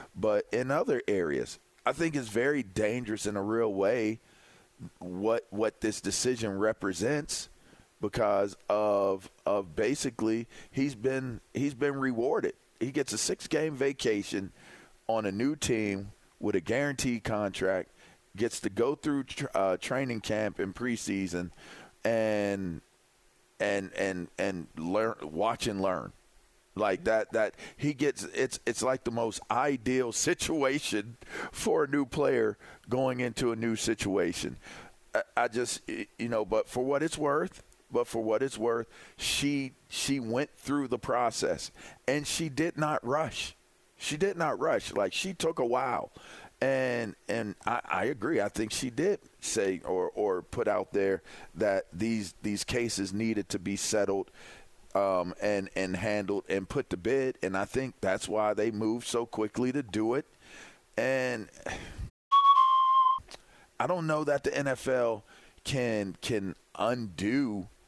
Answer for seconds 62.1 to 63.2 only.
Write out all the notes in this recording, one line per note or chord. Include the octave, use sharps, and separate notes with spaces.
C#6
C#6
C6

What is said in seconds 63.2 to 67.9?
I don't know that the NFL can can undo